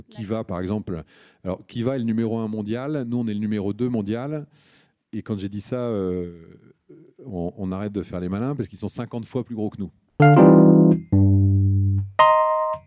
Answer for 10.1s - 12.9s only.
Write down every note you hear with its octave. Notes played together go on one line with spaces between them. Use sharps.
D3 F5
E3 G3 C4 D#4 F4
G2
D#5 A#5 C6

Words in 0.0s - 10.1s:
Kiva, par exemple. Alors Kiva est le numéro un mondial, nous on est le numéro 2 mondial. Et quand j'ai dit ça, euh, on, arrête de faire les malins parce qu'ils sont 50 fois plus gros que nous.